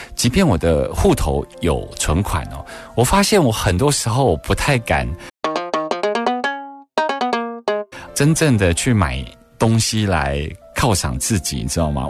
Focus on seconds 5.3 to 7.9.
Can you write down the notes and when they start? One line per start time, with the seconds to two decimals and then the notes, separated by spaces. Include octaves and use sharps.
5.44 D#3
5.56 F3
5.74 D#3
5.91 F3
6.03 G#3
6.15 A#3
6.26 B3
6.44 C#4
6.98 D#4
7.09 C#4
7.21 B3
7.33 A#3
7.68 G#3